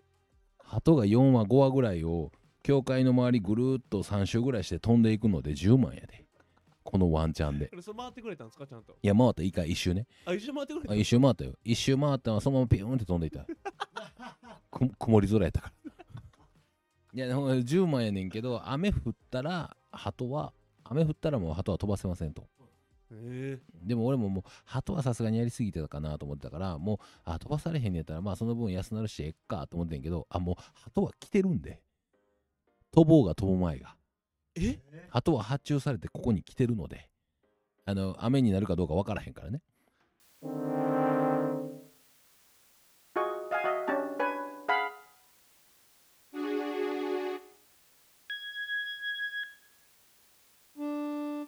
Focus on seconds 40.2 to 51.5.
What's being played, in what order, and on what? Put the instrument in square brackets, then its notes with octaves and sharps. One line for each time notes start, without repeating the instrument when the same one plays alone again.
[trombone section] D3 D#3 C4
[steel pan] F4 F#4 G#4 D#5 C#6
D#5 F5 F#5 G#5
F#4 D#5 E5
C#4 D4 G4 A5
D4 B4 C#5 G#5
G#4 F5 F#5 B5
[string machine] D4 F#4 G#4
[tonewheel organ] G#6
[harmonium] D4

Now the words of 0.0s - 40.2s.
鳩が4話5話ぐらいを教会の周りぐるーっと3周ぐらいして飛んでいくので10万やで。このワンチャンで。それ回ってくれたんですかちゃんと？いや、回った、一回一周ね。あ一緒に回ってくれたあ一周回ったよ。一周回ったのはそのままピューンって飛んでいった。く曇り空やったから。いや、ほんま10万やねんけど、雨降ったら、鳩は、雨降ったらもう鳩は飛ばせませんと。え。でも俺ももう鳩はさすがにやりすぎてたかなと思ってたからもうあ飛ばされへんねやったらまあその分安なるしえっかと思ってんけどあもう鳩は来てるんで。飛ぼうが飛ぶ前が。ー、え？鳩は発注されてここに来てるので。あの雨になるかどうか分からへんからね。